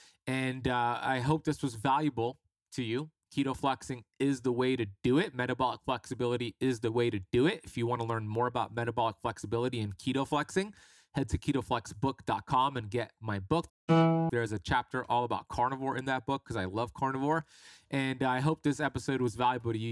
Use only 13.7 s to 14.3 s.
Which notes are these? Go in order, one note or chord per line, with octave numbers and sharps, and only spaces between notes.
E3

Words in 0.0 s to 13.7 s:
And uh, I hope this was valuable to you. Keto flexing is the way to do it. Metabolic flexibility is the way to do it. If you want to learn more about metabolic flexibility and keto flexing, head to ketoflexbook.com and get my book.